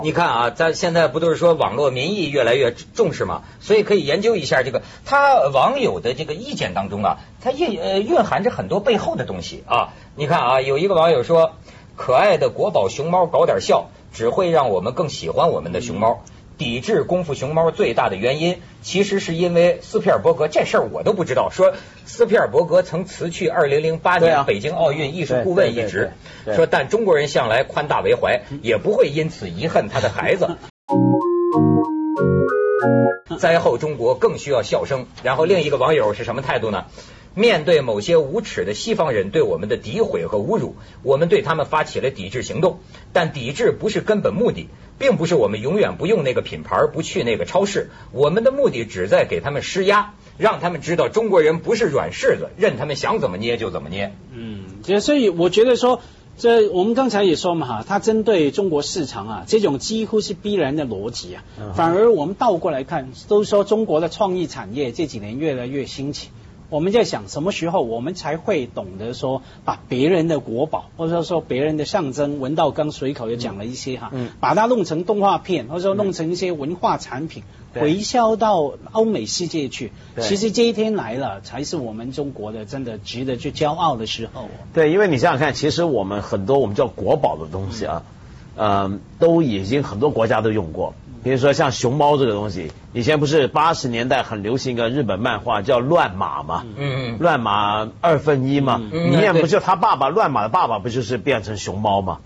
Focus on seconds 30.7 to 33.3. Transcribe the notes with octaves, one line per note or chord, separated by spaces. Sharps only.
B2 F#3 C#4 D#4
F4
G#2 D#3 A#3 D#4 F#4
D#4
F2 C#3 F#3 F#4 A#4
G#4 B4
B2 A#3 C#4 A#4 C#5